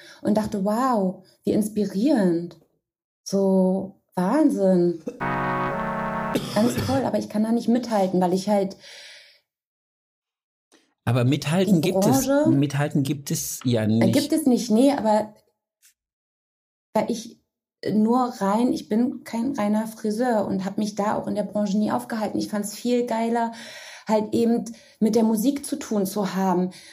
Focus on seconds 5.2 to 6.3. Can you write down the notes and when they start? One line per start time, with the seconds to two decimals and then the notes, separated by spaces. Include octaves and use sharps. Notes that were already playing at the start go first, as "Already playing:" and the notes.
Already playing: C#3 F#3 B3 D#4 F#4
5.69 D#3 F#3 A3